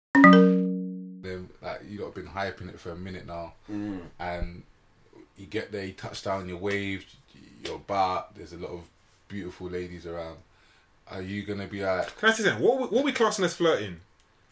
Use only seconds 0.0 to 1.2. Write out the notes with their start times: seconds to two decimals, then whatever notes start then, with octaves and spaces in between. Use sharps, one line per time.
0.15 C#4
0.24 F#3
0.33 A#4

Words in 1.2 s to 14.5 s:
Then like you lot have been hyping it for a minute now, Mm. and you get there, you touch down, you waved, you're back. There's a lot of beautiful ladies around. Are you gonna be like? can I say something? What we, what are we classing as flirting?